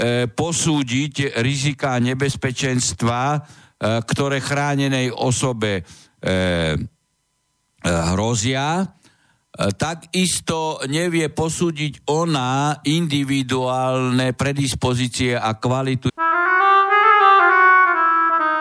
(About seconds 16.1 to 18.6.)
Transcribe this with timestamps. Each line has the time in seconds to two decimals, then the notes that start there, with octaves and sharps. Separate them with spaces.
16.19 E4
16.33 F4
16.46 F#4
16.60 G4
16.90 G#4
17.04 A4
17.11 G#4
17.20 G4
17.40 F4
17.50 F#4
17.86 F4
17.94 E4
18.30 E4
18.40 D#4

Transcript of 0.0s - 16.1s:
posúdiť rizika nebezpečenstva, e, ktoré chránenej osobe e, hrozia, takisto nevie posúdiť ona individuálne predispozície a kvalitu